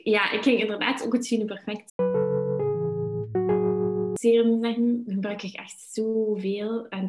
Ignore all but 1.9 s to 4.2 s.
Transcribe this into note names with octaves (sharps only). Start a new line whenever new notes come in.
F#3 B4
C#3 A4
C#3
C#3
A2 G#4
E3
A2
A2
A2
F#3 F#4
F#3 G#4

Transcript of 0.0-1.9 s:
Ja, ik ging inderdaad ook het Fine Perfect